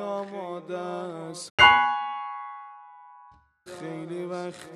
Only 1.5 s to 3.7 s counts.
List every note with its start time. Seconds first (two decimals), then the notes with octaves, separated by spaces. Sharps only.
1.59 G#5 B5 C#6 F#6 C7 F7